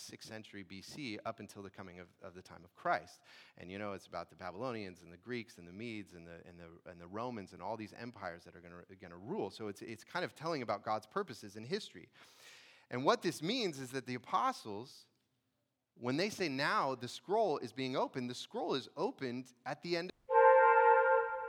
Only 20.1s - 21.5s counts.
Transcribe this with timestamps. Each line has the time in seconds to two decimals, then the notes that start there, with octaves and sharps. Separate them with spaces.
20.30 A#4 C5 A5